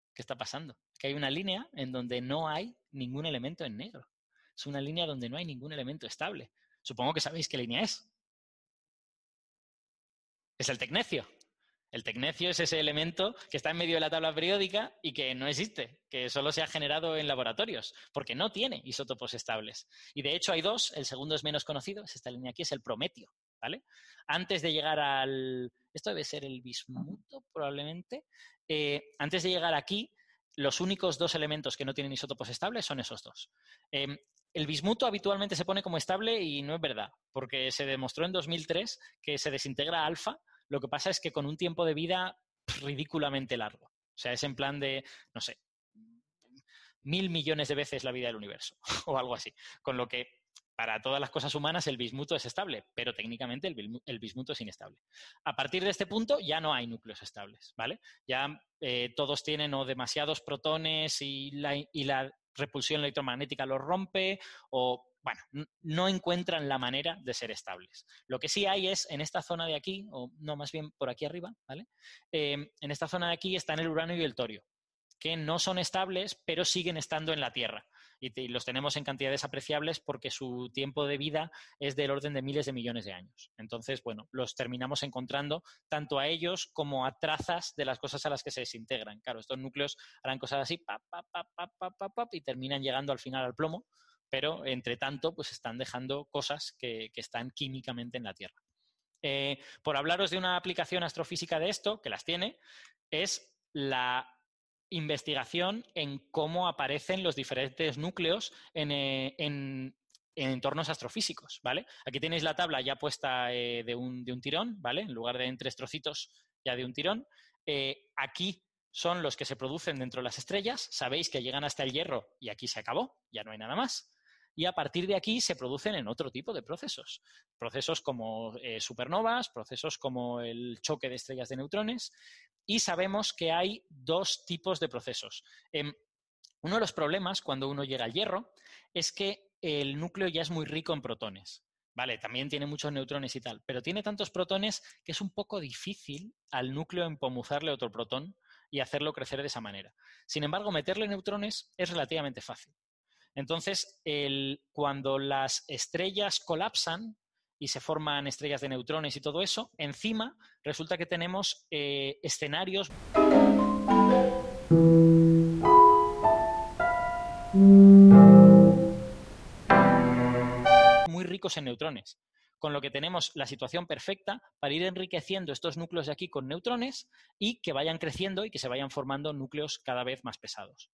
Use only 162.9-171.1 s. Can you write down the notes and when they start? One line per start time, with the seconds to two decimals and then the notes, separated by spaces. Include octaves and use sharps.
163.14 C4 D#4 G4 G#4 D#5 E5
163.30 G#3 C#4 D4 C5 D5 E5
163.59 C6
163.87 G3 B3 E4 A4 B5
164.09 B4 C5 F#5
164.71 E3
165.61 F4 G#4 B5
166.23 E5 A5
166.80 F5 B5
167.55 G3
168.10 A#2 E3 C4
169.70 B2 E3 G3 C4
170.65 D5 G5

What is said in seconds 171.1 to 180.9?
muy ricos en neutrones, con lo que tenemos la situación perfecta para ir enriqueciendo estos núcleos de aquí con neutrones y que vayan creciendo y que se vayan formando núcleos cada vez más pesados,